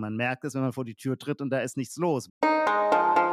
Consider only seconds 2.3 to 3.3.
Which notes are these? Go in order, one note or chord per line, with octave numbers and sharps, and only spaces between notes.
D#4
G#3
F3
F3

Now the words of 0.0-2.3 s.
Man merkt es, wenn man vor die Tür tritt und da ist nichts los.